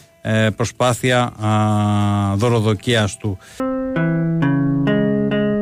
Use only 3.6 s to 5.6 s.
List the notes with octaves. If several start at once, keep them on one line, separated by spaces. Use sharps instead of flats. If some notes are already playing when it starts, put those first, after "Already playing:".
Already playing: C4
E3
C#3
G#3
G#3